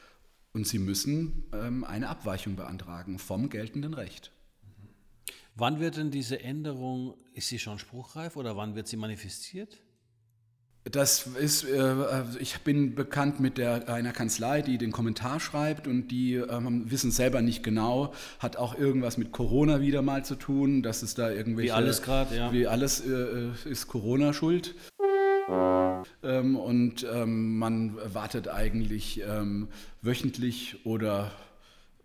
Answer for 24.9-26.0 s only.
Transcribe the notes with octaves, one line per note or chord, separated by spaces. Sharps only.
G4
F#2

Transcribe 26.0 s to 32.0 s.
ähm, und ähm, man wartet eigentlich wöchentlich oder